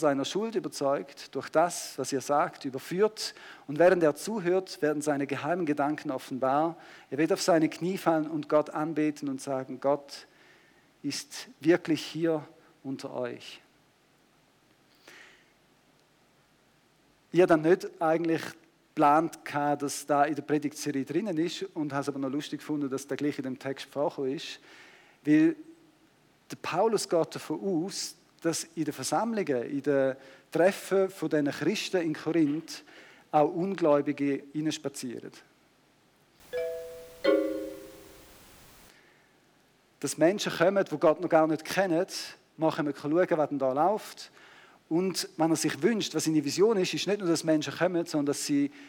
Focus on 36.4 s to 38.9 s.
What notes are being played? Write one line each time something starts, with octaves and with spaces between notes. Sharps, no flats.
B4 E5
D#4 E4 G4 G#4 C5 C#5